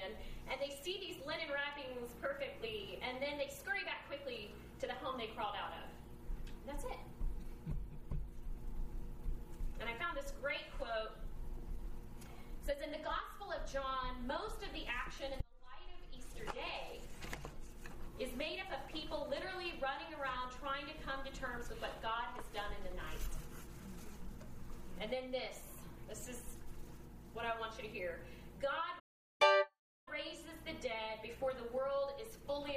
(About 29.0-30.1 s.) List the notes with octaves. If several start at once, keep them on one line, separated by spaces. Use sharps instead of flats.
G4 D5 A5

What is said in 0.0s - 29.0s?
and and they see these linen wrappings perfectly, and then they scurry back quickly to the home they crawled out of. And that's it. And I found this great quote. It says in the Gospel of John, most of the action in the light of Easter Day is made up of people literally running around trying to come to terms with what God has done in the night. And then this. This is what I want you to hear. God